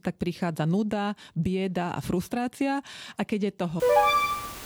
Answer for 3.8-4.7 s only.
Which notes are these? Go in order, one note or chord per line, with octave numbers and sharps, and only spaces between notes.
B4
D5
G#5
D6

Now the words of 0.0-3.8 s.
tak prichádza nuda, bieda a frustrácia. A keď je toho